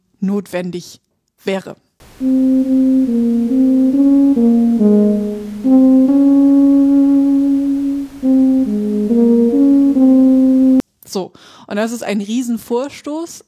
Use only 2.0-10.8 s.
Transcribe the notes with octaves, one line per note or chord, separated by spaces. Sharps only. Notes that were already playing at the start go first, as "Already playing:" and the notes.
C4
C4
A#3
C4
C#4
A#3
G#3
C4
C#4
C4
G#3
A#3
C#4
C4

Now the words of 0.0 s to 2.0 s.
notwendig wäre.